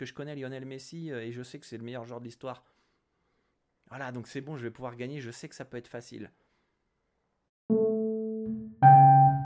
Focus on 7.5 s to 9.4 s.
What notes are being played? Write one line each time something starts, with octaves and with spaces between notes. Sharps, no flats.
A3
C#3 G5